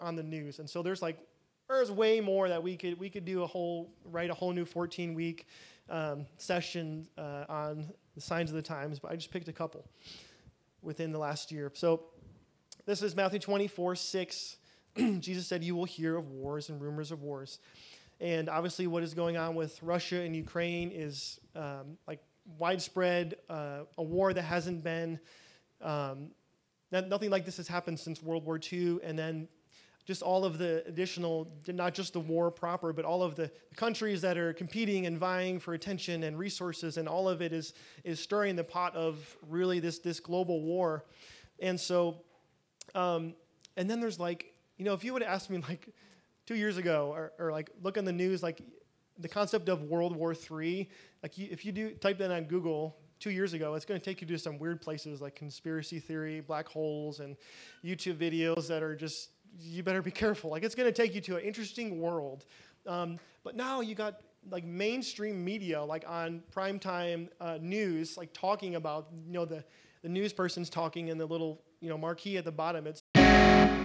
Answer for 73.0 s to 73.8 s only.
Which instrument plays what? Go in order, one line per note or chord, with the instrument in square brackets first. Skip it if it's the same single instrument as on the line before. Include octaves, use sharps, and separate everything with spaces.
[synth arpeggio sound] A1 C#4 A#6 [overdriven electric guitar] G#3 F#4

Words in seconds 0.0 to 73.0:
on the news. And so there's like, there's way more that we could, we could do a whole, write a whole new 14 week um, session uh, on the signs of the times, but I just picked a couple within the last year. So this is Matthew 24, 6. Jesus said, You will hear of wars and rumors of wars. And obviously, what is going on with Russia and Ukraine is um, like widespread, uh, a war that hasn't been, um, nothing like this has happened since World War II. And then just all of the additional, not just the war proper, but all of the countries that are competing and vying for attention and resources, and all of it is, is stirring the pot of really this, this global war. And so, um, and then there's like, you know, if you would have asked me like two years ago, or, or like look on the news, like the concept of World War III, like you, if you do type that on Google, two years ago, it's going to take you to some weird places like conspiracy theory, black holes, and YouTube videos that are just you better be careful. Like it's going to take you to an interesting world. Um, but now you got like mainstream media, like on primetime uh, news, like talking about, you know, the, the news person's talking in the little, you know, marquee at the bottom, it's